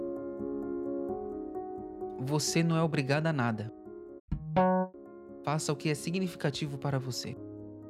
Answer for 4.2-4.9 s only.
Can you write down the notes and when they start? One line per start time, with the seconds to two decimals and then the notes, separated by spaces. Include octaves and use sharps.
4.32 D#3
4.56 F#3